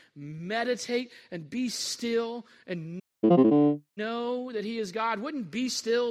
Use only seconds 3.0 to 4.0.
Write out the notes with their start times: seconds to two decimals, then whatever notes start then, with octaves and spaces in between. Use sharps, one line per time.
3.23 A2
3.30 F3
3.37 C3
3.44 A2
3.51 D3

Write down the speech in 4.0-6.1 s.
know that He is God? Wouldn't be still